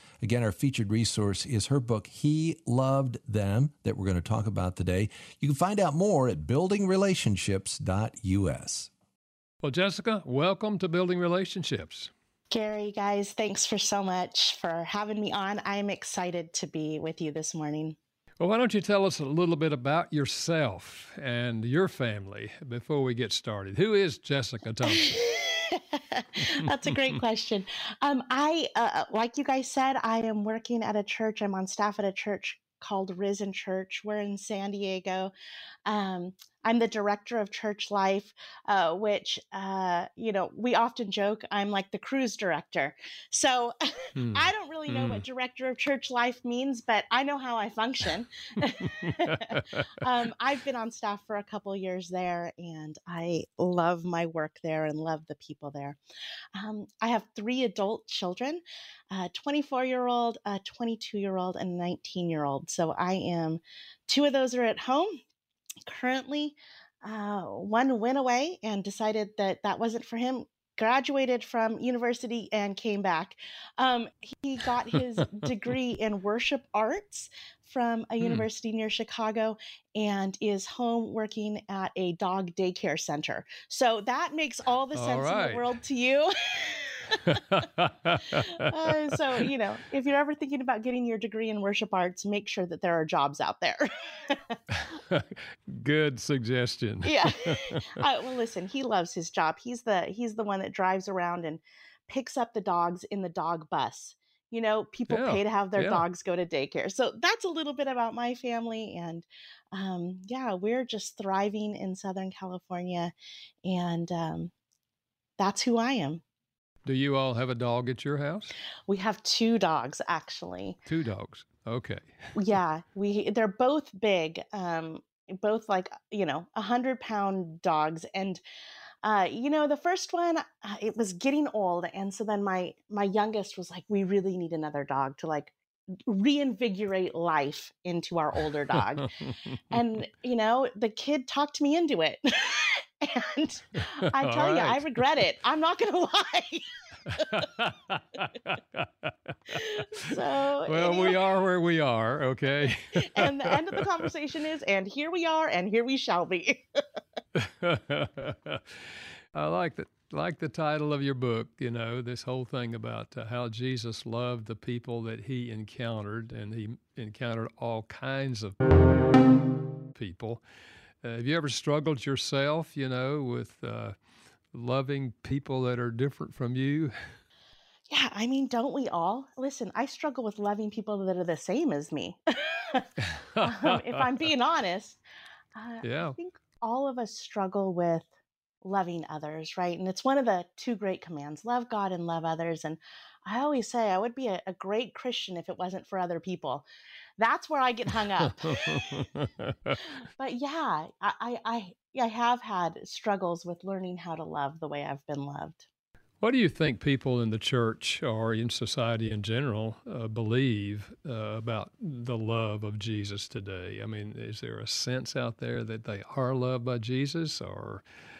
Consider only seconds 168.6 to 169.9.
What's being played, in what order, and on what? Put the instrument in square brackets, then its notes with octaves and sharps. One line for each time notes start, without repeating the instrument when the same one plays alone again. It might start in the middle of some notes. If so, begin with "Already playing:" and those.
Already playing: [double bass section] C3 D#3
[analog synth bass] F2
C4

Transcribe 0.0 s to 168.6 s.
Again, our featured resource is her book, He Loved Them, that we're going to talk about today. You can find out more at buildingrelationships.us. Well, Jessica, welcome to Building Relationships. Gary, guys, thanks for so much for having me on. I'm excited to be with you this morning. Well, why don't you tell us a little bit about yourself and your family before we get started? Who is Jessica Thompson? That's a great question. Um, I, uh, like you guys said, I am working at a church. I'm on staff at a church called Risen Church. We're in San Diego. Um, I'm the director of church life, uh, which, uh, you know, we often joke I'm like the cruise director. So hmm. I don't really know hmm. what director of church life means, but I know how I function. um, I've been on staff for a couple years there, and I love my work there and love the people there. Um, I have three adult children a 24 year old, a 22 year old, and a 19 year old. So I am, two of those are at home currently uh, one went away and decided that that wasn't for him graduated from university and came back um, he got his degree in worship arts from a hmm. university near chicago and is home working at a dog daycare center so that makes all the sense all right. in the world to you uh, so, you know, if you're ever thinking about getting your degree in worship arts, make sure that there are jobs out there. Good suggestion. yeah. Uh, well, listen, he loves his job. He's the he's the one that drives around and picks up the dogs in the dog bus. You know, people yeah, pay to have their yeah. dogs go to daycare. So that's a little bit about my family. And um, yeah, we're just thriving in Southern California. And um, that's who I am. Do you all have a dog at your house? We have two dogs actually. Two dogs. Okay. yeah, we they're both big. Um, both like you know a hundred pound dogs and uh, you know the first one uh, it was getting old and so then my my youngest was like we really need another dog to like reinvigorate life into our older dog and you know the kid talked me into it and I tell right. you, I regret it. I'm not going to lie. so well anyway. we are where we are okay and the end of the conversation is and here we are and here we shall be i like that like the title of your book you know this whole thing about uh, how jesus loved the people that he encountered and he encountered all kinds of